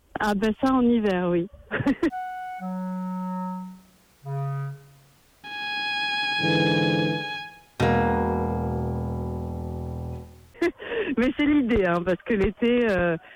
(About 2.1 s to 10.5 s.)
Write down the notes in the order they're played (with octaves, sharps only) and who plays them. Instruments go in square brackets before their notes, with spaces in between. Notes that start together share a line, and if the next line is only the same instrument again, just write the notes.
[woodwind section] F#5
F#3
C#3
[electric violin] G#5
[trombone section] G#2 D3 E3
[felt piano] E1 [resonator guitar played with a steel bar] B2 A#3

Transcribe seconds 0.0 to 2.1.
Ah ben ça en hiver, oui.